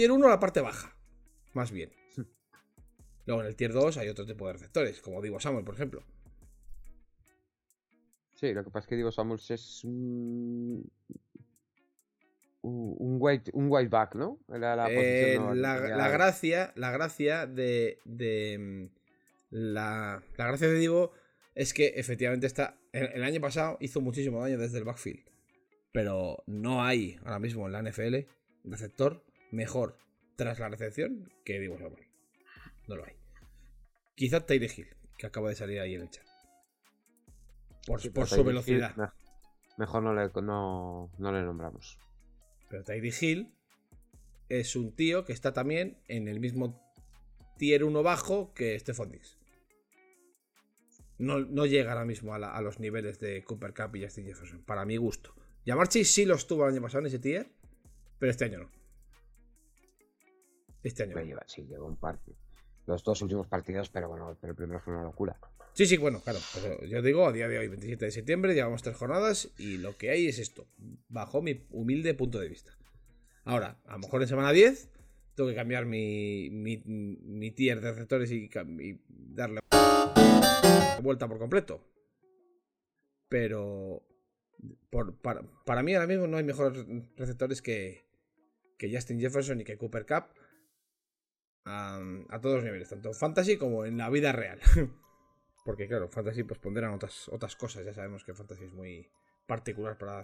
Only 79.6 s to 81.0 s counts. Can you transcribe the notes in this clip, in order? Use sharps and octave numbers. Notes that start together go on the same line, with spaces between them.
D4 D#4 F4 G#4 C#5
A2 D3 E3 A3 B3
C4 C5 D5 G5 D6
F3 G3 C5 G#5 C6 C#6
C#4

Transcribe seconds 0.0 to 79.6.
tier 1 la parte baja, más bien. Luego en el tier 2 hay otro tipo de receptores, como digo Samuel, por ejemplo. Sí, lo que pasa es que Divo Samuels es un. Un white, un white back, ¿no? La, Eh, no, la, gracia, la gracia de, de, mm, la, la gracia de Divo es que efectivamente está. El, el año pasado hizo muchísimo daño desde el backfield. Pero no hay ahora mismo en la NFL receptor mejor tras la recepción que Divo Samuel. No lo hay. Quizá Tyre Hill, que acaba de salir ahí en el chat. Por, Sí, por pero su velocidad. Hill, Mejor no le, no, no le nombramos. Pero Tyree Hill es un tío que está también en el mismo tier 1 bajo que Stephon Diggs. No, no llega ahora mismo a, la- a los niveles de Cooper Cup y Justin Jefferson, para mi gusto. Jamar Chase sí los tuvo el año pasado en ese tier, pero este año no. Este año no. lleva, sí, lleva un par. Los dos últimos partidos, pero bueno, pero el primero fue una locura. Sí, sí, bueno, claro. pero yo digo, a día de hoy, 27 de septiembre, llevamos tres jornadas y lo que hay es esto, bajo mi humilde punto de vista. Ahora, a lo mejor en semana 10 tengo que cambiar mi, mi, tier de receptores y darle